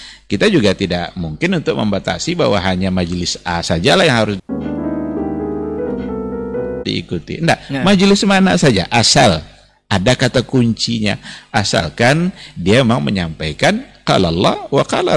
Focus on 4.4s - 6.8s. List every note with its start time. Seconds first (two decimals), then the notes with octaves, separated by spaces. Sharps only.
4.49 D#2 D#3 G#3 B3 C#4
4.65 D4
4.78 E4
4.84 D#4
5.00 E4
5.17 D#2 D#3 G#3 B3 G4
5.40 G#4
5.62 A4
5.78 B4
5.86 C2 B2 G3 B3 A#4
6.08 A4
6.32 A#4
6.54 C2 B2 G3 B3 B4